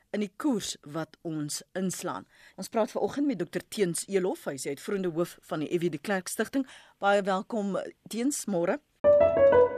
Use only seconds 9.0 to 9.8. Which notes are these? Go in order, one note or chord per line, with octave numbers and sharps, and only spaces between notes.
D5
E5
C#5
B4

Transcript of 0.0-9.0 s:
in die koers wat ons inslaan. Ons praat vanoggend met Dr Teens Elof, hy is uitvoerende hoof van die EW de Klerk Stichting. Baie welkom Teens, môre.